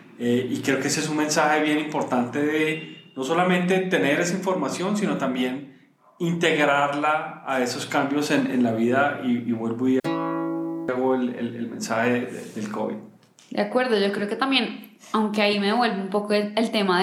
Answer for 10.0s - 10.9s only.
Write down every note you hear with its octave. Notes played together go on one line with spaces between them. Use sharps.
E3 C#4